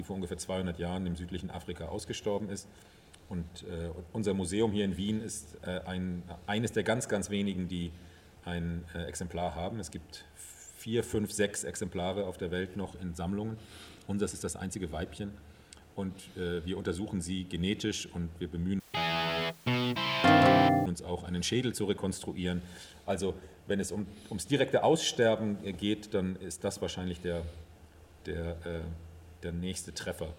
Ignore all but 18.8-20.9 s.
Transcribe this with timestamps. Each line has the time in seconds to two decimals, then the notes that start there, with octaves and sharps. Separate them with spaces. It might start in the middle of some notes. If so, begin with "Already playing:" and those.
18.94 E3 G#4
19.67 B2
19.96 E4 C5
20.24 G2 D#3 C4 F5 A6
20.42 C3 G4